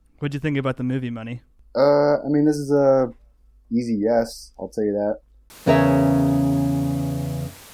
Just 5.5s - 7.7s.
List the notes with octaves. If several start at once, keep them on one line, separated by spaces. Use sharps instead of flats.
E2 C#3 C#4 A#4 C#5 E5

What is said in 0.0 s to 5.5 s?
What'd you think about the movie, Money? Uh, I mean, this is a easy yes. I'll tell you that.